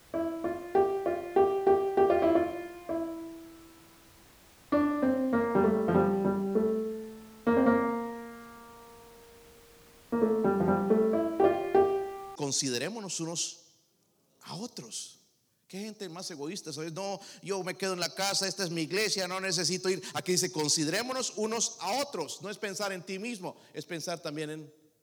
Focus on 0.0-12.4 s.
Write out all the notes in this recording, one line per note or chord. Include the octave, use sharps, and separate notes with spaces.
E4
F4
G4
F4
G4
G4
G4
F4
E4
F4
E4
D4
C4
A#3
G3
A3
F3
G3
G3
A3
A#3
C4
A#3
A#3
A3
G3
F3
G3
A3
E4
G4
F4
G4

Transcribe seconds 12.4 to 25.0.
considerémonos unos a otros. ¿Qué gente más egoísta? ¿sabes? No, yo me quedo en la casa, esta es mi iglesia, no necesito ir. Aquí dice, considerémonos unos a otros. No es pensar en ti mismo, es pensar también en